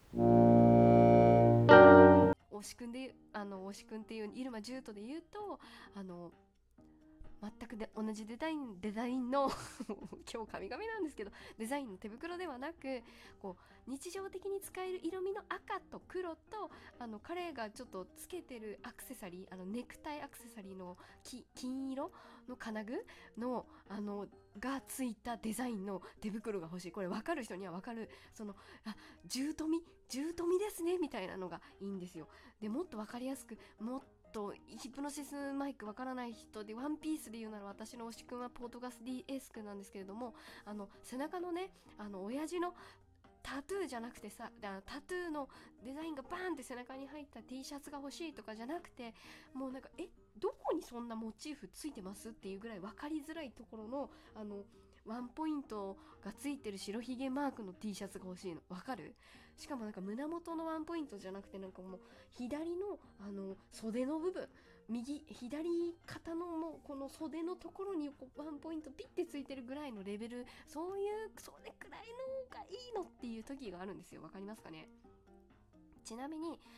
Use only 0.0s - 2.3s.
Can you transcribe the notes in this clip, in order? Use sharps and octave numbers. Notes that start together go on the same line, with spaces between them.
A#1 A#2
F#2 D4 A#4 G5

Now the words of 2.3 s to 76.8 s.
推しくんであの推しくんっていう入間獣人で言うとあの全くで同じデザインデザインの今日神々なんですけどデザインの手袋ではなくこう日常的に使える色味の赤と黒とあの彼がちょっとつけてるアクセサリーあのネクタイアクセサリーの金色の金具のあのがついたデザインの手袋が欲しい。これ分かる人には分かる。そのあ重富重富ですねみたいなのがいいんですよ。でもっと分かりやすくもっ とヒプノシスマイクわからない人でワンピースで言うなら私の推しくんはポートガス DS くんなんですけれども あの背中のねあの親父のタトゥーじゃなくてさタトゥーの デザインがバーンって背中に入った T シャツが欲しいとかじゃなくて もうなんかえどこにそんなモチーフついてますっていうぐらい分かりづらいところのあの ワンポイントがついてる白ひげマークの T シャツが欲しいの。わかる？しかもなんか胸元のワンポイントじゃなくてなんかもう左のあの袖の部分。右左肩のもうこの袖のところにこうワンポイントピッてついてるぐらいのレベル。そういうそれくらいのがいいのっていう時があるんですよ。わかりますかね？ちなみに